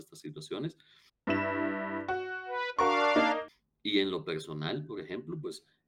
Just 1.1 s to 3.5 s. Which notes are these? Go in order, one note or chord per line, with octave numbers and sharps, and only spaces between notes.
G2 E4 E7
F#4
B4
D4 F#4 A#4 F5 C#6
A#3 D#4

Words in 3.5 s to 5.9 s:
y en lo personal, por ejemplo, pues